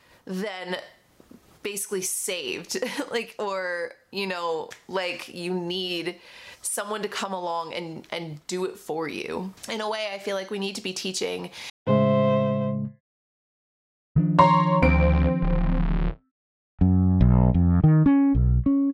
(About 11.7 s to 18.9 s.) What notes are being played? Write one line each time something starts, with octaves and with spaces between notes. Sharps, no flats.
A2 C#3 G#3 C5 E5
D#3 F3 D4
C#5 A#5 C6
D2 C4 D7
D1
F#2
B1
F2
D#3
C#4
B1
C#4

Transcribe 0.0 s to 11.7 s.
than basically saved like or you know like you need someone to come along and and do it for you. In a way, I feel like we need to be teaching